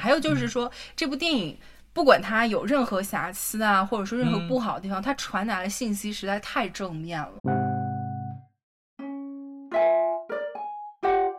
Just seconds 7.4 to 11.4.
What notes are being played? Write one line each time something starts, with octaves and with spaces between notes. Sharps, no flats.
G#2 C3 F#5
C#4
F4 E5 G#5
A#4 D5
G#5
F4 G4 D5 F#5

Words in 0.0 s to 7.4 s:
还有就是说，这部电影不管它有任何瑕疵啊，或者说任何不好的地方，它传达的信息实在太正面了。